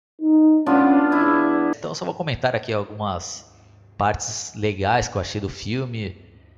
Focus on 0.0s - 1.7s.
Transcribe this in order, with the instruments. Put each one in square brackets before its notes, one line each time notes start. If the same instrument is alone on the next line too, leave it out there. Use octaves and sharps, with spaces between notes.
[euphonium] D#4
[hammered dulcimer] B3 D4 F4 [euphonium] C#4
[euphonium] E2 [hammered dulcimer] E4